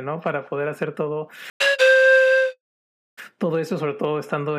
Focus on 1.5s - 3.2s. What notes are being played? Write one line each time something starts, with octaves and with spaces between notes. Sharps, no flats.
C#5
C5